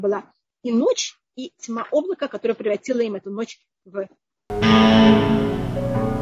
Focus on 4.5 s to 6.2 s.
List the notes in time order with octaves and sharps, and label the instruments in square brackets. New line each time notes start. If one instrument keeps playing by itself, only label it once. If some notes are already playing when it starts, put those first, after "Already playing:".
Already playing: [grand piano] G#2
[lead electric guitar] A2 [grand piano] E3
[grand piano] F#2
G#3
C#3
F#3
B1
C#4
A2